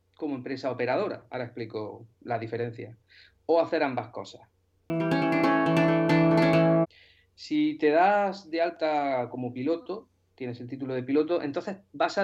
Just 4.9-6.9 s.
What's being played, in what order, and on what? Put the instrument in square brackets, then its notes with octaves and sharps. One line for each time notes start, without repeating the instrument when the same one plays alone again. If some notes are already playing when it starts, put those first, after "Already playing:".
Already playing: [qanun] E3 A#3
G3
C#4
E3
D4
A3 C#4
E3
D4
A3
E3 D4
A3
C#4 D4
E3